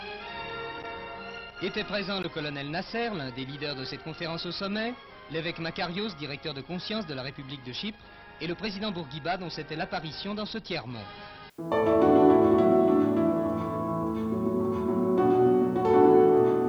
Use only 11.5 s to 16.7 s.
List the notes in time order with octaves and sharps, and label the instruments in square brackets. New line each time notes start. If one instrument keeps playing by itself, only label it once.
[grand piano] E3
A2 A4 D5
A2 E4
E3 D4 F#4
E3 D4
A2 E4
A2
F#4
F#3 E4
F#3
A2 D4
A2
E3 E4
E3
A2
A2
E3
E3
A2
A2
F#3
F#3
A2
A2
F#3
F#3
B2 D4 F#4
B2
F#3
F#3
A2 F#4
A4
A2 D4 F#4
E3
E3
B2
B2